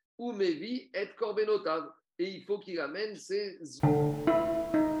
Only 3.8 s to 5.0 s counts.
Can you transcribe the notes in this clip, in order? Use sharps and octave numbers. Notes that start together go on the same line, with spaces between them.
D3
E4
D#4